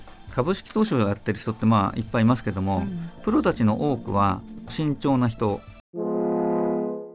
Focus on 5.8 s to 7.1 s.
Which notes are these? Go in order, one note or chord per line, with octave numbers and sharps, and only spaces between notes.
F3 G#3 B3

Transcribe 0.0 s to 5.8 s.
株式投資をやってる人ってまあいっぱいいますけども、うん。プロたちの多くは慎重な人